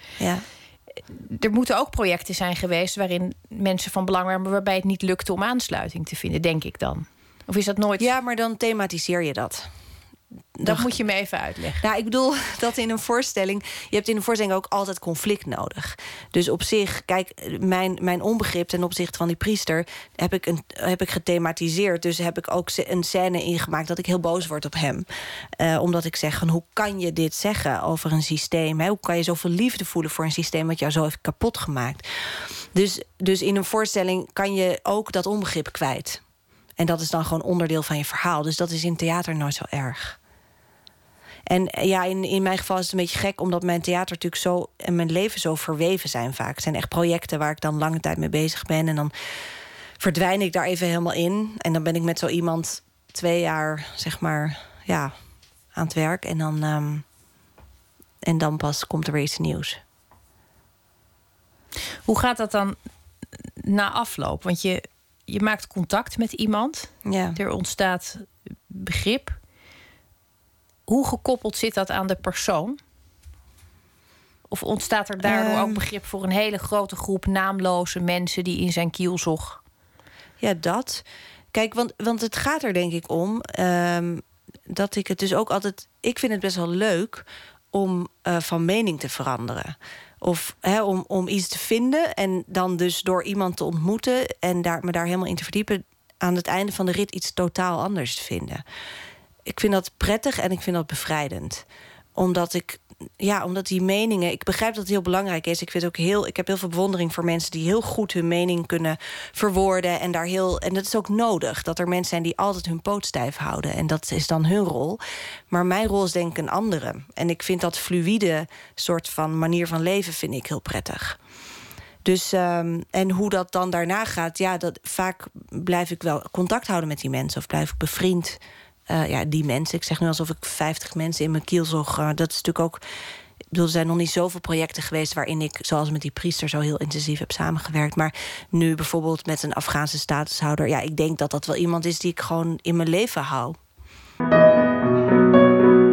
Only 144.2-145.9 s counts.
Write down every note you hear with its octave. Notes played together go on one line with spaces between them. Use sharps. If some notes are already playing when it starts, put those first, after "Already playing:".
Already playing: E3 B3
E3 D#5
B3
B2
F#3 B3
B2 C#5
F#3 B3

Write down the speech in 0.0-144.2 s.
ja. Er moeten ook projecten zijn geweest waarin mensen van belang waren, maar waarbij het niet lukte om aansluiting te vinden, denk ik dan. Of is dat nooit? ja, maar dan thematiseer je dat. Dat moet je me even uitleggen. Nou, ik bedoel dat in een voorstelling... je hebt in een voorstelling ook altijd conflict nodig. Dus op zich, kijk, mijn, mijn onbegrip ten opzichte van die priester... heb ik, een, heb ik gethematiseerd. Dus heb ik ook een scène ingemaakt dat ik heel boos word op hem. Eh, omdat ik zeg, van, hoe kan je dit zeggen over een systeem? Hè? Hoe kan je zoveel liefde voelen voor een systeem... wat jou zo heeft kapot gemaakt? Dus, dus in een voorstelling kan je ook dat onbegrip kwijt. En dat is dan gewoon onderdeel van je verhaal. Dus dat is in theater nooit zo erg. En eh, ja, in, in mijn geval is het een beetje gek... omdat mijn theater natuurlijk zo en mijn leven zo verweven zijn vaak. Het zijn echt projecten waar ik dan lange tijd mee bezig ben... en dan verdwijn ik daar even helemaal in. En dan ben ik met zo iemand twee jaar, zeg maar, ja, aan het werk. En dan, ehm, en dan pas komt er weer iets nieuws. Hoe gaat dat dan na afloop? Want je, je maakt contact met iemand. Ja. Er ontstaat begrip. Hoe gekoppeld zit dat aan de persoon? Of ontstaat er daardoor Ehm. ook begrip voor een hele grote groep naamloze mensen die in zijn kielzog? Ja, dat. Kijk, want, want het gaat er denk ik om ehm, dat ik het dus ook altijd. Ik vind het best wel leuk om eh, van mening te veranderen. Of om, om iets te vinden en dan dus door iemand te ontmoeten en daar, me daar helemaal in te verdiepen, aan het einde van de rit iets totaal anders te vinden. Ik vind dat prettig en ik vind dat bevrijdend omdat ik, ja, omdat die meningen. Ik begrijp dat het heel belangrijk is. Ik vind ook heel. Ik heb heel veel bewondering voor mensen die heel goed hun mening kunnen verwoorden. En daar heel. En dat is ook nodig. Dat er mensen zijn die altijd hun poot stijf houden. En dat is dan hun rol. Maar mijn rol is denk ik een andere. En ik vind dat fluïde soort van manier van leven vind ik heel prettig. Dus, ehm, en hoe dat dan daarna gaat, ja, dat, vaak blijf ik wel contact houden met die mensen. Of blijf ik bevriend. Eh, ja, die mensen. Ik zeg nu alsof ik 50 mensen in mijn kielzog. eh, dat is natuurlijk ook. Ik bedoel, er zijn nog niet zoveel projecten geweest waarin ik, zoals met die priester, zo heel intensief heb samengewerkt. Maar nu bijvoorbeeld met een Afghaanse statushouder. Ja, ik denk dat dat wel iemand is die ik gewoon in mijn leven hou.